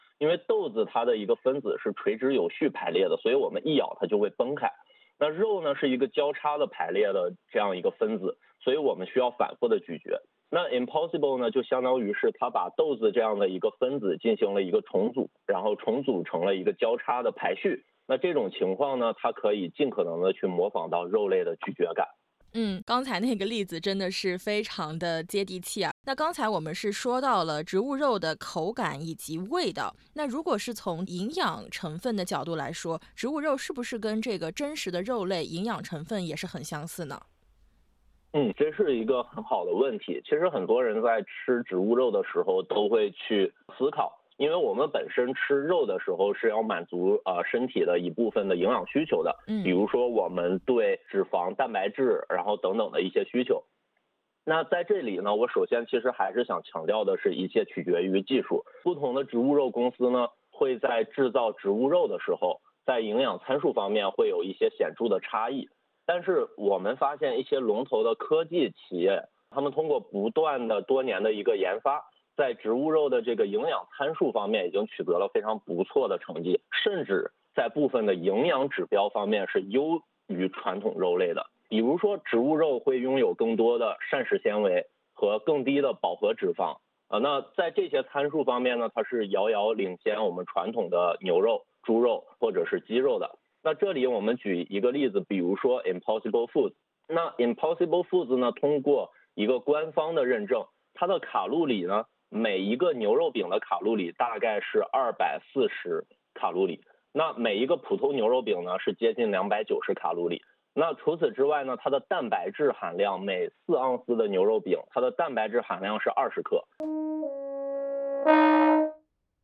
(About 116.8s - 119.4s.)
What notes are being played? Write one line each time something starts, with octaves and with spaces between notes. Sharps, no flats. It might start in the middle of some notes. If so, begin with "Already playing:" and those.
Already playing: D#4
C#4
D#4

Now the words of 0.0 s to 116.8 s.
因为豆子它的一个分子是垂直有序排列的，所以我们一咬它就会崩开。那肉呢是一个交叉的排列的这样一个分子，所以我们需要反复的咀嚼。那 impossible 呢就相当于是它把豆子这样的一个分子进行了一个重组，然后重组成了一个交叉的排序。那这种情况呢，它可以尽可能的去模仿到肉类的咀嚼感。嗯，刚才那个例子真的是非常的接地气啊。那刚才我们是说到了植物肉的口感以及味道，那如果是从营养成分的角度来说，植物肉是不是跟这个真实的肉类营养成分也是很相似呢？嗯，这是一个很好的问题。其实很多人在吃植物肉的时候都会去思考。因为我们本身吃肉的时候是要满足呃身体的一部分的营养需求的，嗯，比如说我们对脂肪、蛋白质，然后等等的一些需求。那在这里呢，我首先其实还是想强调的是，一切取决于技术。不同的植物肉公司呢，会在制造植物肉的时候，在营养参数方面会有一些显著的差异。但是我们发现一些龙头的科技企业，他们通过不断的多年的一个研发。在植物肉的这个营养参数方面，已经取得了非常不错的成绩，甚至在部分的营养指标方面是优于传统肉类的。比如说，植物肉会拥有更多的膳食纤维和更低的饱和脂肪啊。那在这些参数方面呢，它是遥遥领先我们传统的牛肉、猪肉或者是鸡肉的。那这里我们举一个例子，比如说 Impossible Foods。那 Impossible Foods 呢，通过一个官方的认证，它的卡路里呢。每一个牛肉饼的卡路里大概是二百四十卡路里，那每一个普通牛肉饼呢是接近两百九十卡路里。那除此之外呢，它的蛋白质含量每四盎司的牛肉饼，它的蛋白质含量是二十克，